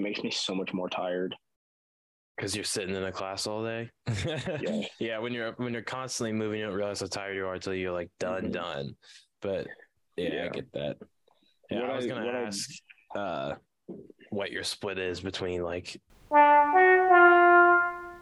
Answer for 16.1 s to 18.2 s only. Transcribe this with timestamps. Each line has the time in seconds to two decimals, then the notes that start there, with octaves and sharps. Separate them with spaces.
16.32 D4
16.73 F#4
17.09 F4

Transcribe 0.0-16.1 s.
makes me so much more tired. Because you're sitting in a class all day. Yeah. yeah, when you're when you're constantly moving, you don't realize how tired you are until you're like done, Mhm. done. But yeah, I get that. Yeah, What I was gonna what I- ask uh, what your split is between like